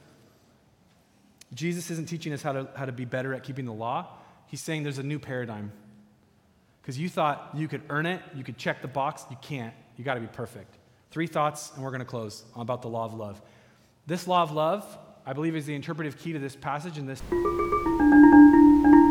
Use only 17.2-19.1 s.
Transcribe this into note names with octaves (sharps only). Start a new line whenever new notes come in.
F4
G#4
G#4
G#4
E4
D4
D4
E4
D4
E4
D4
E4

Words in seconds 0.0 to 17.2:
Jesus isn't teaching us how to, how to be better at keeping the law. He's saying there's a new paradigm. Because you thought you could earn it, you could check the box. You can't. You got to be perfect. Three thoughts, and we're going to close about the law of love. This law of love, I believe, is the interpretive key to this passage and this